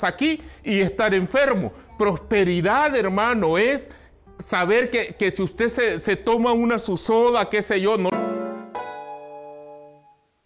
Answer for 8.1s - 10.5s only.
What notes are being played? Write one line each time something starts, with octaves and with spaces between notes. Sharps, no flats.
C#3 G3 A3 F4 B4 C#5 E5
D3 B4 F#5 G#5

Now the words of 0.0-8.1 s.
aquí y estar enfermo. Prosperidad, hermano, es saber que, que si usted se, se, toma una susoda, qué sé yo, no